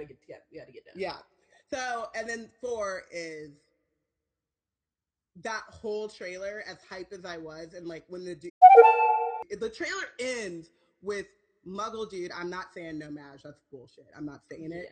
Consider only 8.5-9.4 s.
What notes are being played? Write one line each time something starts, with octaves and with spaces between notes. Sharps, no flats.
F#5
G5
A#4
A5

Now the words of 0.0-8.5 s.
get to we got to get done. Yeah. So, and then four is that whole trailer, as hype as I was, and like when the